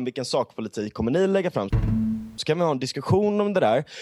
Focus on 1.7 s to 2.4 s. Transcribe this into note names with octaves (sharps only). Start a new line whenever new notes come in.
A2
D3
G#3
A3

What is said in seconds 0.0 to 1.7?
Vilken sakpolitik kommer ni lägga fram?